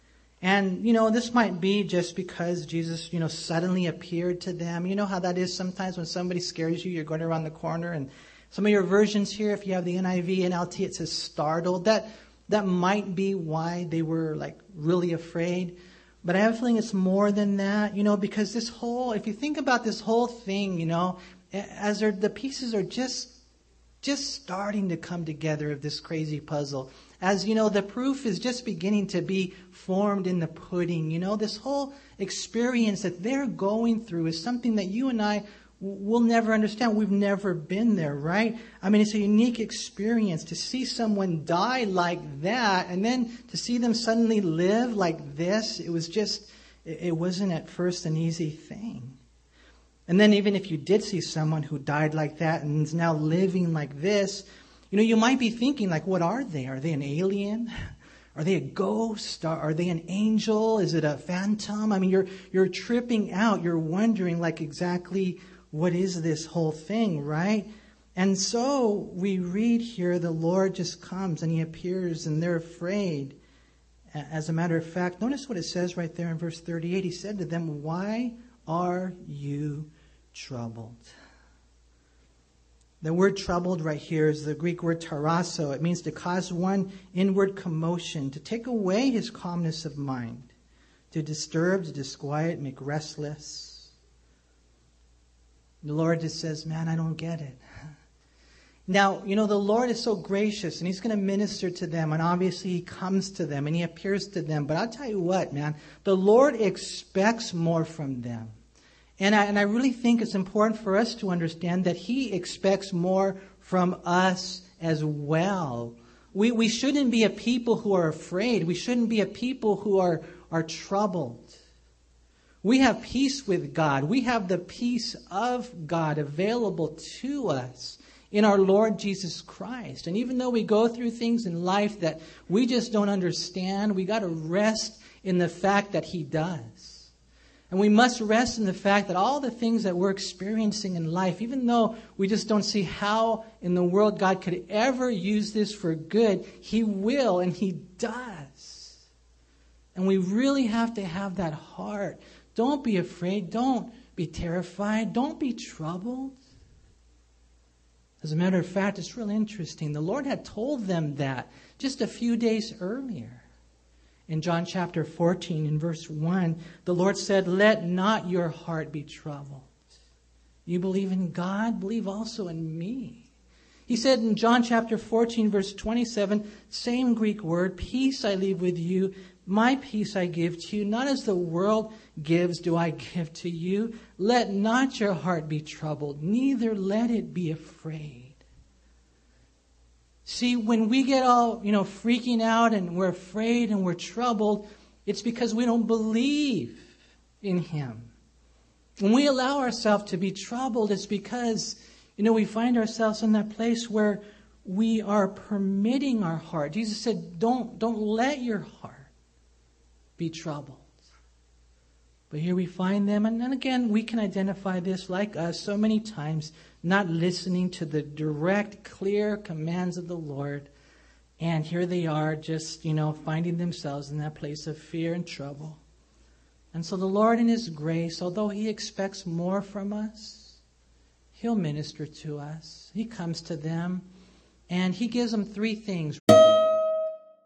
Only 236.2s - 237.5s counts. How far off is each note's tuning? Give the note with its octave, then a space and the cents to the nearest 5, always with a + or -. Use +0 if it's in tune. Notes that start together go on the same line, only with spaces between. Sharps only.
D#5 +35